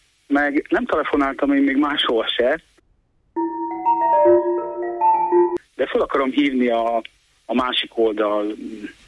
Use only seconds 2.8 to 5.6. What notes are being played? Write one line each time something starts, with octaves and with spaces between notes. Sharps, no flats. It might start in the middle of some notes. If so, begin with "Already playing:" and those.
E4
F#5
A#5
E5
D5
F4
A#4
F5
A5
G#5
F4